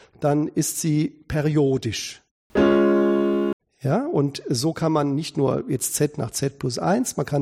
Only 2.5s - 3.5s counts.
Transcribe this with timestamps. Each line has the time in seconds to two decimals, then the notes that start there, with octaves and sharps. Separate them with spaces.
2.55 G#3 C#4 F4